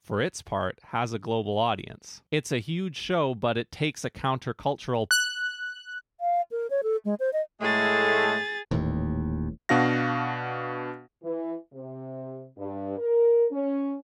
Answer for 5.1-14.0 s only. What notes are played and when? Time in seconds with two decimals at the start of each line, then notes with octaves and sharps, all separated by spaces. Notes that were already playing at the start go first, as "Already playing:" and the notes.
5.11 F#6
6.20 F5
6.51 A#4
6.70 C#5
6.83 A4
7.05 G#3
7.20 C5
7.33 D#5
7.61 A2 G#3 A3 G#4 A6
8.71 D#1 D#2 A2 E3
9.69 B2 D4 F#4 F5 A#6
11.23 E3
11.73 C3
12.57 G2
12.98 A#4
13.51 C#4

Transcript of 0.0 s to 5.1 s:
for its part, has a global audience. It's a huge show, but it takes a countercultural